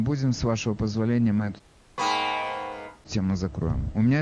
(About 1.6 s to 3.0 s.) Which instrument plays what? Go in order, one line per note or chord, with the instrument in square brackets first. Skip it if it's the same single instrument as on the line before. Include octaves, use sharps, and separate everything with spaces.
[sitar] G#2 A#3 B3 [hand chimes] G5 B5 C#6